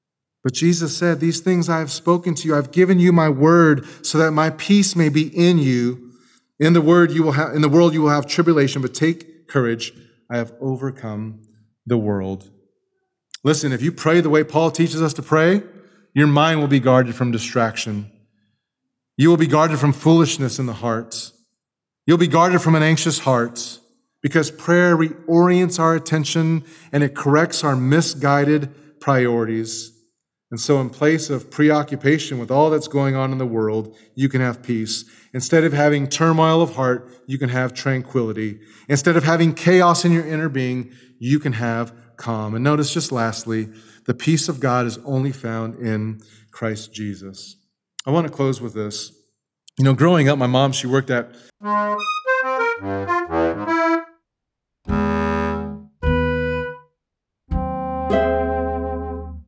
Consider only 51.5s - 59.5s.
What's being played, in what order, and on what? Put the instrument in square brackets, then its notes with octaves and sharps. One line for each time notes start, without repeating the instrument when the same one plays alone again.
[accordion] G#3
D#6
C5
C4
A#4
G2
F4
E2
G#2
E4
[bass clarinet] E2 [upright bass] D#3 G#3
[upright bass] D#2 B3 [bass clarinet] B4
[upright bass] D#2 F#3 [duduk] C4
[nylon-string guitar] G#4 C5 E5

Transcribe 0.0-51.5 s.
But Jesus said, These things I have spoken to you. I've given you my word so that my peace may be in you. In the word you will have, in the world you will have tribulation, but take courage. I have overcome the world. Listen, if you pray the way Paul teaches us to pray, your mind will be guarded from distraction. You will be guarded from foolishness in the heart. You'll be guarded from an anxious heart because prayer reorients our attention and it corrects our misguided priorities. And so, in place of preoccupation with all that's going on in the world, you can have peace. Instead of having turmoil of heart, you can have tranquility. Instead of having chaos in your inner being, you can have calm. And notice just lastly, the peace of God is only found in Christ Jesus. I want to close with this. You know, growing up, my mom, she worked at